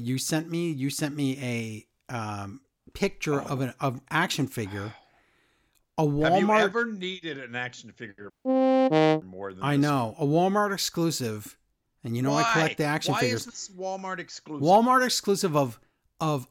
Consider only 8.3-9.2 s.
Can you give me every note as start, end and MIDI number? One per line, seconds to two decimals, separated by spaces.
8.46 8.90 60
8.91 9.13 51